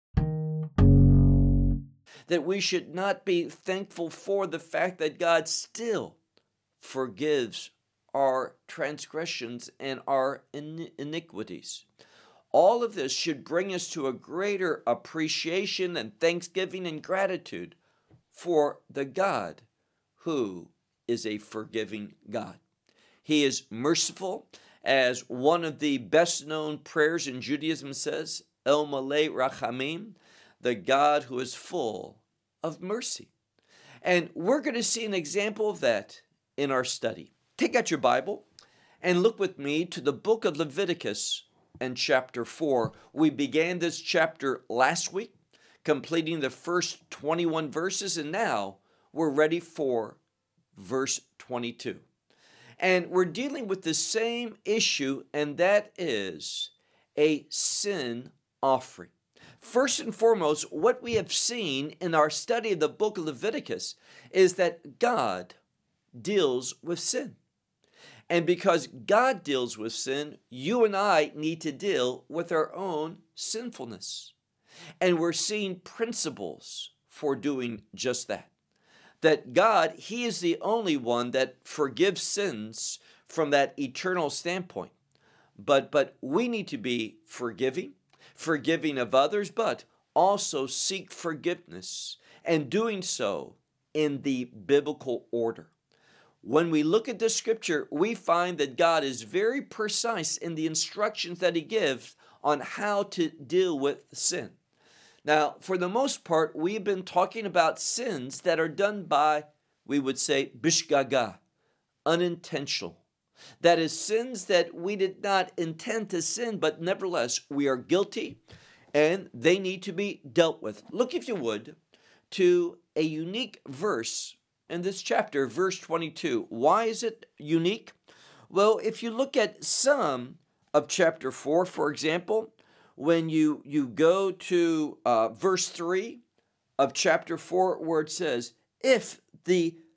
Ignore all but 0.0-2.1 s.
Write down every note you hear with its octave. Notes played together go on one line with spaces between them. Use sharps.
D#3
F#1